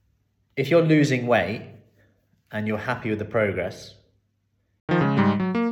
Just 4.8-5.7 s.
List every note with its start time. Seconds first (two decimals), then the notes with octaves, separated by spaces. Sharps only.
4.89 D#3 F3
5.01 C#3 G#3
5.17 G#2 G3 G#3
5.40 F#3
5.55 A#3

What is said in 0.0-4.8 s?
if you're losing weight and you're happy with the progress,